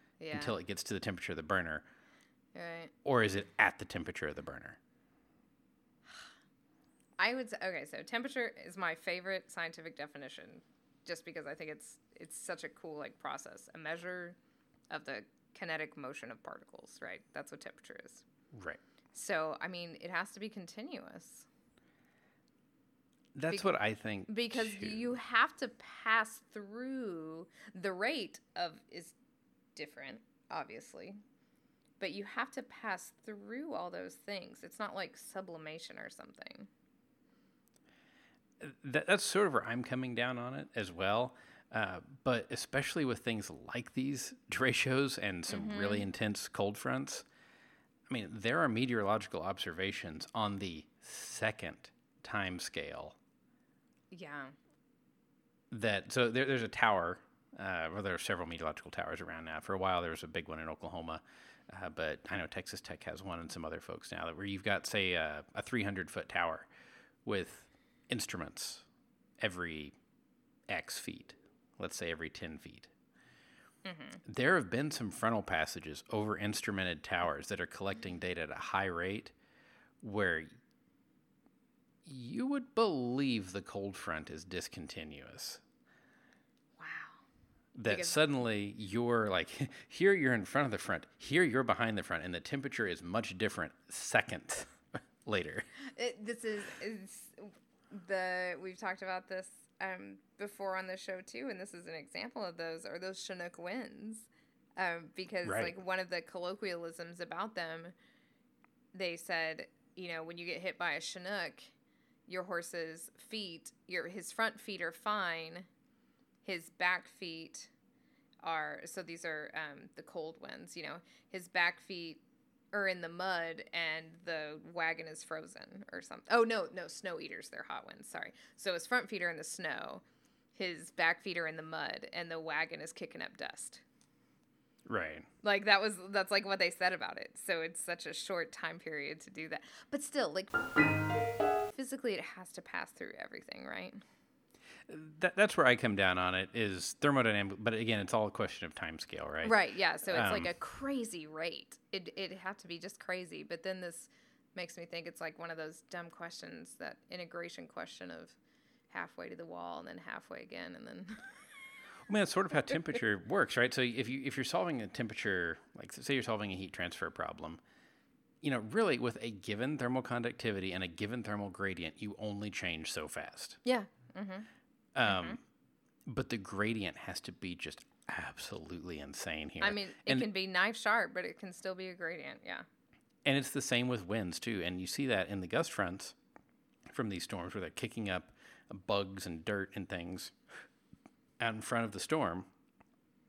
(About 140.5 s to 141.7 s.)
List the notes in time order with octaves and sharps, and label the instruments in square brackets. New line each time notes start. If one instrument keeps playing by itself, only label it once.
[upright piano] F6
[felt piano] G#2 D#3 D#4 [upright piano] F6 B6 D#7
[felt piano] A#4 F5
G#4 E5 F#5